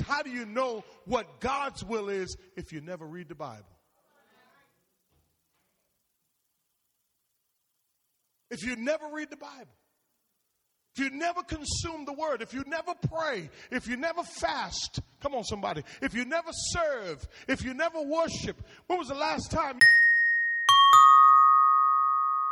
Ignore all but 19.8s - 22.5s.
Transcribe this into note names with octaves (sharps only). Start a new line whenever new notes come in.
A#6
C#6
D#6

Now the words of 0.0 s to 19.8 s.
How do you know what God's will is if you never read the Bible? If you never read the Bible. If you never consume the word, if you never pray, if you never fast, come on somebody, if you never serve, if you never worship, when was the last time